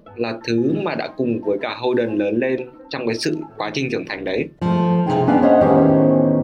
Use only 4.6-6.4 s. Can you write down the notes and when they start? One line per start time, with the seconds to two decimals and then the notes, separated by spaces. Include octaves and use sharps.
4.61 F3 A3
5.06 C3 E3 D#4 F4 G#4 G5
5.27 B3 C#4 D4 B4 F5
5.42 C5 C#5 D#5 E5 F#5
5.61 E2 A2 D#3 C#4 G4 C5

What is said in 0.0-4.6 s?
là thứ mà đã cùng với cả Holden lớn lên trong cái sự quá trình trưởng thành đấy.